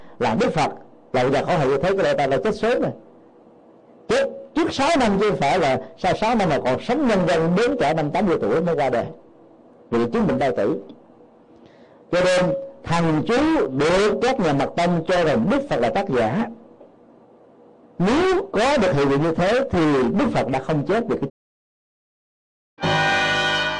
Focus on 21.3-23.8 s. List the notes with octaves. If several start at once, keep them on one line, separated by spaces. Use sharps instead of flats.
G#1 D4 B4 D#5 G5